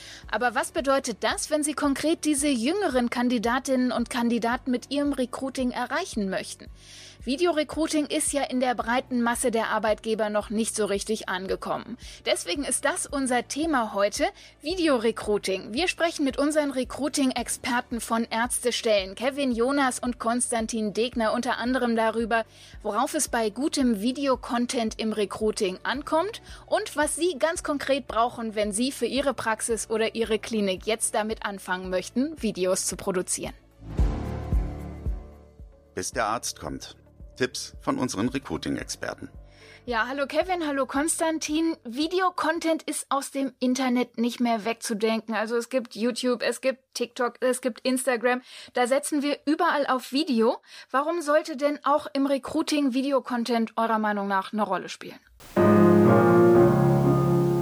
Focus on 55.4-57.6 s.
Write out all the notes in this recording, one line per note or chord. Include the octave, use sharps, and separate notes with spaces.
G#2 F3 G#3
A#2 F3 C#4 F4
C#2 C#3 F3 C#4
C#3 F3 G#3